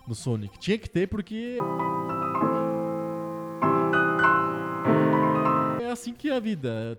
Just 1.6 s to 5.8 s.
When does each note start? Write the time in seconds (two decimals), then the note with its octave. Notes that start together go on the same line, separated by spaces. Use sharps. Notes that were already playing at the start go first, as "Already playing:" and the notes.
Already playing: C3 E3 G3 C4 B5 D#6
1.79 B5 D#6
2.09 E6
2.22 D#6
2.35 C6 E6
2.41 E3 A3 C4
3.62 C3 E3 G3 C6 E6
3.93 D#6 F#6
4.19 F#6
4.23 C6 E6
4.85 C3 D#3 A3
5.13 B5
5.23 C6
5.35 D#6
5.45 C6 E6